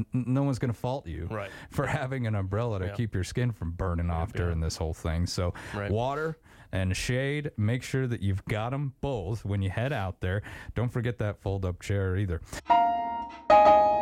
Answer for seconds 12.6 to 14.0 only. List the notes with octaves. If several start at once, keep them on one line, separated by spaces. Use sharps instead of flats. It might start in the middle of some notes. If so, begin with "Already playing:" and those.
F5 A#5
D#5 G#5
D#5 G#5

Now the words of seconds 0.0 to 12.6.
no one's gonna fault you Right. for having an umbrella to Yeah. keep your skin from burning off yeah. during this whole thing. So Right. water and shade, make sure that you've got them both when you head out there. Don't forget that fold up chair either.